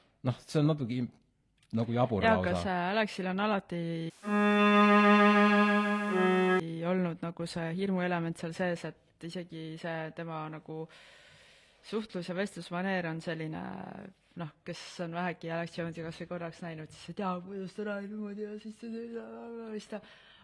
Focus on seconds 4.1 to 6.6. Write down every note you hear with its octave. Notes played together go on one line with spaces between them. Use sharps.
G#3
F#3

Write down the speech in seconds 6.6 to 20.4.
olnud nagu see hirmuelement seal sees, et isegi see tema nagu suhtlus- ja vestlusmaneer on selline noh, kes on vähegi Alex Jones'i kas või korraks näinud, siis ei tea, kuidas ta räägib niimoodi ja siis ta, siis ta